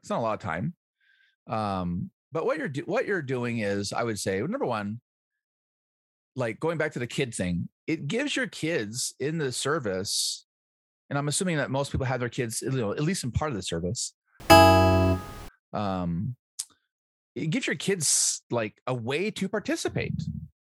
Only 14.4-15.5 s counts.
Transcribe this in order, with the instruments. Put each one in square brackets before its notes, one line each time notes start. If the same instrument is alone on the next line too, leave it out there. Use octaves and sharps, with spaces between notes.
[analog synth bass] F#2 [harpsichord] E4 [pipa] G#4